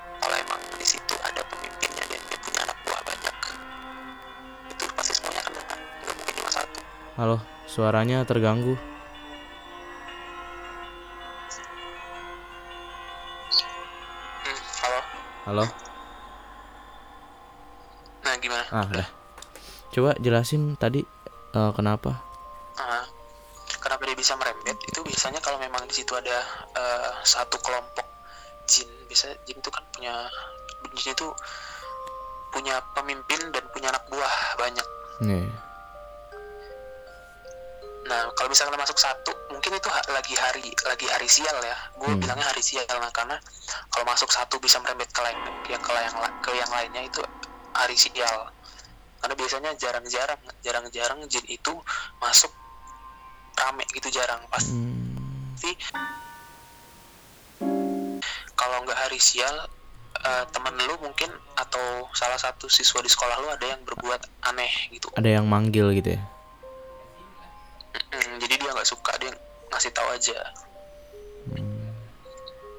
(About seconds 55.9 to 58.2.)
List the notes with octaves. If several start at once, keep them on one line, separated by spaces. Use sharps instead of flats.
A#5 D6 F#6 A6
G3 C#4 D4 E4 F4